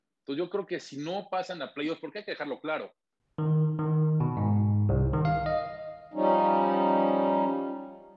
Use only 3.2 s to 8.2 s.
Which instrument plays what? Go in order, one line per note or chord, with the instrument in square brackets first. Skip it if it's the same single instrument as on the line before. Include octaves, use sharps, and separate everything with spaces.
[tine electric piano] D#3
D#3
B2
G#2
C2
D#3
F5
D#5
[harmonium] F3 G3 C#4 D#4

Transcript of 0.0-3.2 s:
Entonces yo creo que si no pasan a playoffs, porque hay que dejarlo claro,